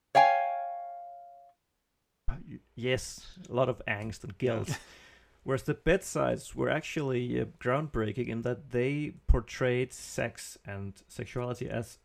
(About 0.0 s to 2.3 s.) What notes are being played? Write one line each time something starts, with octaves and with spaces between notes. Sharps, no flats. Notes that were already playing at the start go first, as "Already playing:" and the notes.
C#5 F5 G5 G#5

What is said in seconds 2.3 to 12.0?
Yeah. yes a lot of angst and guilt whereas the bedsides were actually uh, groundbreaking in that they portrayed sex and sexuality as